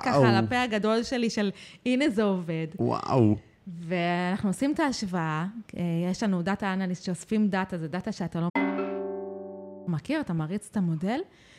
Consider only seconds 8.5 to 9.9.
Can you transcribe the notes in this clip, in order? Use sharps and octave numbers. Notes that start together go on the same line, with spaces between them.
G2 C#4 F#4
G4